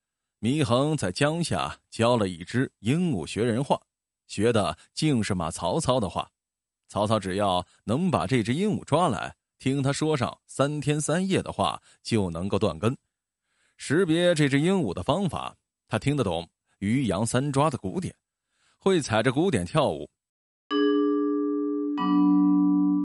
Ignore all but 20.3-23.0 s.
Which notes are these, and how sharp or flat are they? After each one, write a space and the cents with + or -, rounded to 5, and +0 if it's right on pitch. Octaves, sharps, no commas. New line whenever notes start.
D4 +0 G#4 +0
F#3 +0 B3 +0 D4 -15